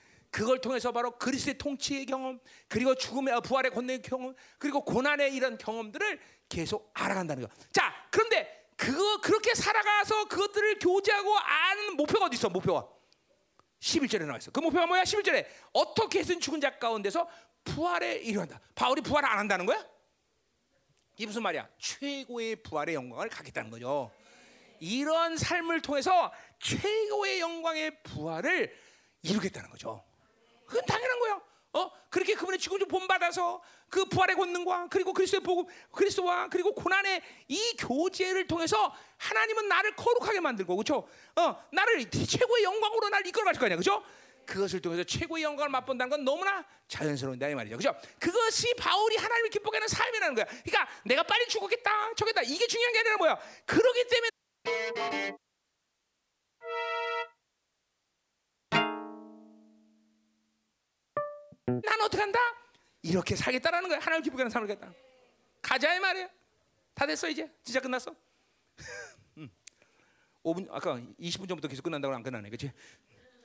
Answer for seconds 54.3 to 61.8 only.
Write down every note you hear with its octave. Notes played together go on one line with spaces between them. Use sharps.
A3 A#4 F#5 B5
A#3 G#4 A4 F5 C#6
G3 D4 A5
A#4 E5
A3 D#4 G#4 F5
D5
B2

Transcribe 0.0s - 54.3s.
그걸 통해서 바로 그리스도의 통치의 경험, 그리고 죽음의 어, 부활의 권능의 경험, 그리고 고난의 이런 경험들을 계속 알아간다는 거. 자, 그런데 그거 그렇게 살아가서 그것들을 교제하고 아는 목표가 어디 있어? 목표가 11절에 나와 있어. 그 목표가 뭐야? 11절에 어떻게 해서 죽은 자 가운데서 부활에 이루한다. 바울이 부활을 안 한다는 거야? 이 무슨 말이야? 최고의 부활의 영광을 갖겠다는 거죠. 이런 삶을 통해서 최고의 영광의 부활을 이루겠다는 거죠. 그건 당연한 거야. 어 그렇게 그분의 죽음을 본받아서 그 부활의 권능과 그리고 그리스도의 복음, 그리스도와 그리고 고난의 이 교제를 통해서 하나님은 나를 거룩하게 만들고 그렇죠? 어 나를 최고의 영광으로 나를 이끌어갈 거 아니야, 그렇죠? 그것을 통해서 최고의 영광을 맛본다는 건 너무나 자연스러운다 이 말이죠. 그죠? 그것이 바울이 하나님을 기쁘게 하는 삶이라는 거야. 그러니까 내가 빨리 죽었겠다, 저겠다. 이게 중요한 게 아니라 뭐야? 그러기 때문에